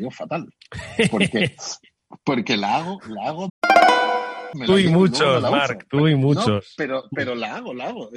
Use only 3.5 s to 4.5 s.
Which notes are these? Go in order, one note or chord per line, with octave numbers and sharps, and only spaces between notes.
F5
G5
F5
F#5
B4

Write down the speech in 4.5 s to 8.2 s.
Me tú y muchos, Marc, tú y muchos. pero, pero la hago, la hago.